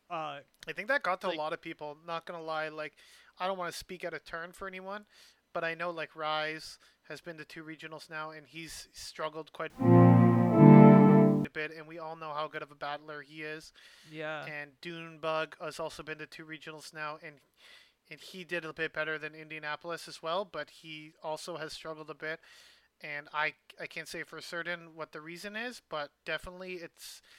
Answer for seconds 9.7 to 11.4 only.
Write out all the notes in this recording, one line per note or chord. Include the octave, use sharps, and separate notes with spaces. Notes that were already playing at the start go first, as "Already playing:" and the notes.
A#2 F3 C4
D3 G3 A#3 E4 A4